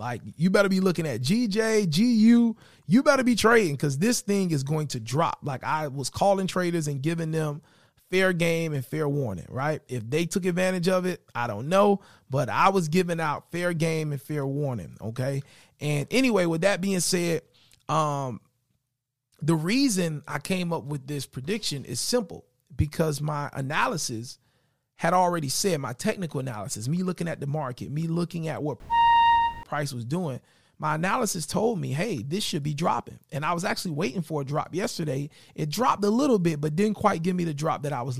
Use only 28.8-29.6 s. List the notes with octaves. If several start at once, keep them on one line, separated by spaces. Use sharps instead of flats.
A#5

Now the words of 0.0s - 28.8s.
Like, you better be looking at GJ, GU. You better be trading because this thing is going to drop. Like, I was calling traders and giving them fair game and fair warning, right? If they took advantage of it, I don't know, but I was giving out fair game and fair warning, okay? And anyway, with that being said, um, the reason I came up with this prediction is simple because my analysis had already said my technical analysis, me looking at the market, me looking at what